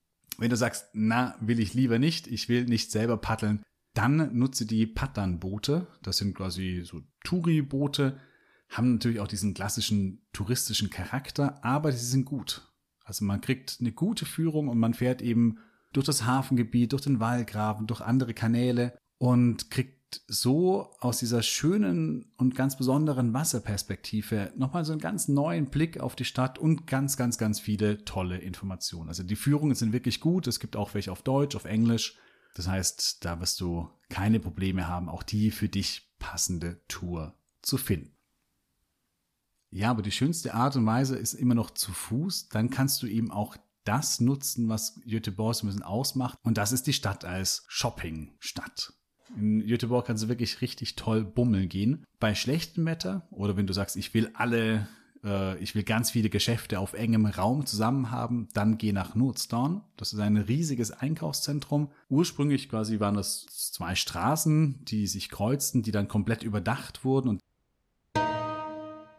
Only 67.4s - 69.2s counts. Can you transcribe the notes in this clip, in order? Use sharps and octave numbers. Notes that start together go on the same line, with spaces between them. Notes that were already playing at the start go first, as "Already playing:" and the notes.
D#4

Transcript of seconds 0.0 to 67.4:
Wenn du sagst, na, will ich lieber nicht, ich will nicht selber paddeln, dann nutze die Paddernboote. Das sind quasi so Touri-Boote, haben natürlich auch diesen klassischen touristischen Charakter, aber sie sind gut. Also man kriegt eine gute Führung und man fährt eben durch das Hafengebiet, durch den Wallgraben, durch andere Kanäle und kriegt so aus dieser schönen und ganz besonderen Wasserperspektive nochmal so einen ganz neuen Blick auf die Stadt und ganz, ganz, ganz viele tolle Informationen. Also die Führungen sind wirklich gut. Es gibt auch welche auf Deutsch, auf Englisch. Das heißt, da wirst du keine Probleme haben, auch die für dich passende Tour zu finden. Ja, aber die schönste Art und Weise ist immer noch zu Fuß. Dann kannst du eben auch das nutzen, was Göteborg so ein bisschen ausmacht. Und das ist die Stadt als Shoppingstadt. In Göteborg kannst du wirklich richtig toll bummeln gehen. Bei schlechtem Wetter oder wenn du sagst, ich will alle, äh, ich will ganz viele Geschäfte auf engem Raum zusammen haben, dann geh nach Nordstorn. Das ist ein riesiges Einkaufszentrum. Ursprünglich quasi waren das zwei Straßen, die sich kreuzten, die dann komplett überdacht wurden und